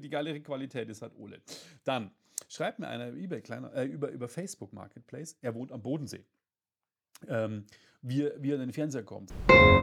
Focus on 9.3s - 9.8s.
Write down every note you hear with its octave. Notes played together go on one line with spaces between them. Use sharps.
F#1 E2 C#3 C5